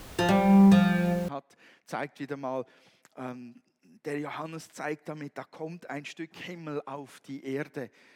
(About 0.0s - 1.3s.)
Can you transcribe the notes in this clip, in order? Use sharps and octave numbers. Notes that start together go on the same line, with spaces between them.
F3
G3
F3